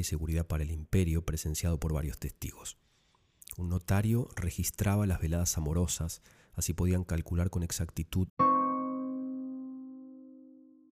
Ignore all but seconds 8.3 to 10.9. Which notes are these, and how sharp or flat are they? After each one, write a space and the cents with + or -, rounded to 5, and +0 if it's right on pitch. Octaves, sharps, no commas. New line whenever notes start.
C4 +0 D#4 +0 C#6 +0